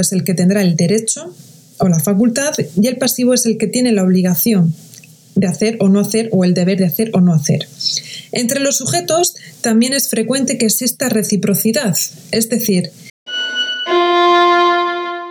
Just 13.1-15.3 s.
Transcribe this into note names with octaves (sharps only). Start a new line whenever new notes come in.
F#6
F4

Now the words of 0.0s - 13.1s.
es el que tendrá el derecho o la facultad y el pasivo es el que tiene la obligación de hacer o no hacer o el deber de hacer o no hacer. Entre los sujetos también es frecuente que exista reciprocidad, es decir,